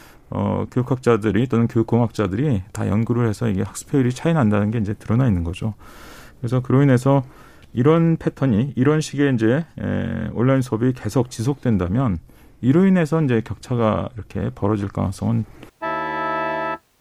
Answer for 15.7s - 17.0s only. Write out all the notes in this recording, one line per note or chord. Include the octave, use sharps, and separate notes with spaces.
D#2 E4 E5 A5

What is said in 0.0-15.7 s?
어, 교육학자들이 또는 교육공학자들이 다 연구를 해서 이게 학습 효율이 차이 난다는 게 이제 드러나 있는 거죠. 그래서 그로 인해서 이런 패턴이 이런 식의 이제 에, 온라인 수업이 계속 지속된다면 이로 인해서 이제 격차가 이렇게 벌어질 가능성은